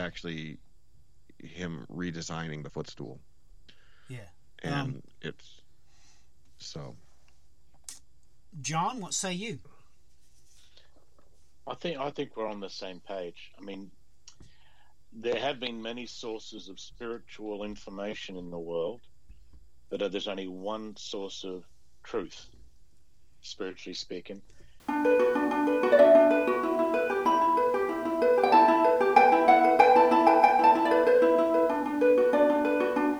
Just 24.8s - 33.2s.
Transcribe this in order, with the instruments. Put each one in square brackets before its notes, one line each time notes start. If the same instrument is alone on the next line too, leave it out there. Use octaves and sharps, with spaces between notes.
[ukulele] D4
B4
F#4
D4
D4
B4
F#4
D5
D4 E5
D4
B4
F#4
E4
E4
B4
G4
E4 B5
E4
B4
G4
E4
E4
B4
G4
G5
E4 A5
E4
B4
G4
B4 G5
E4
E4 F#5
B4
B4 G5
E4 A5
E4 A5
B4 G5
B4 G5
E4 A5
E4
D5
B4
B4 C5
E4
E4
B4
D4
D4
B4
F#4
D4 D5
D4
B4
F#4
D4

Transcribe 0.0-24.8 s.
actually him redesigning the footstool Yeah. And Um, it's so John, what say you? I think I think we're on the same page. I mean, there have been many sources of spiritual information in the world, but uh, there's only one source of truth, spiritually speaking.